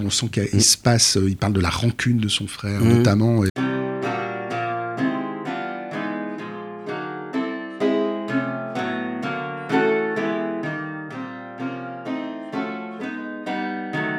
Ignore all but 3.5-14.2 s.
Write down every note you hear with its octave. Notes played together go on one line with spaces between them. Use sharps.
C3 E3 G3
A#2 G3 A#3 D4 F#4
A#2 F3 A#3
D#3 G#3 C4 E4 G4
E3 G3 B3 D4 F4
E3 G#3 B3 D#4
A#2 F3 G#3
D3 F#3 A#3 D#4 G#4
G3 C4 E4 A4
G#3 C4 E4 G#4
C3 F3 A3 C#4
A2 F#3 B3
D3 F#3 A#3
E3 A3 C#4 F#4 A4
E3 G#3 B3 E4 G4
D#3 G3 A#3
A#2 G3 C4
C3 F3 A#3 C#4
E3 A3 C4 D#4
F3 A3 C#4 F#4 A4
G#3 B3 D#4
G3 B3 D#4
D#3 F#3 A3